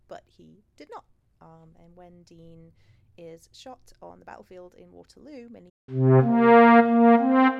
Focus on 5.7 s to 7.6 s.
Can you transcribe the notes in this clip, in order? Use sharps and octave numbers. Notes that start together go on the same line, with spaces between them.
C3
A#3
A#3
C4